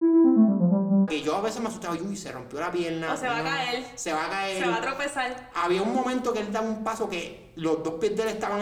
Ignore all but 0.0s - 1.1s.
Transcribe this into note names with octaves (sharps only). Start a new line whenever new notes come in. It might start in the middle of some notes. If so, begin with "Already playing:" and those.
E4
E4
C4
A3
G3
F3
G3
G3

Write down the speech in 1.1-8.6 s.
Que yo a veces me asustaba. Uy, se rompió la pierna. O se va a caer. Se va a caer. Se va a tropezar. Había un momento que él daba un paso que los dos pies de él estaban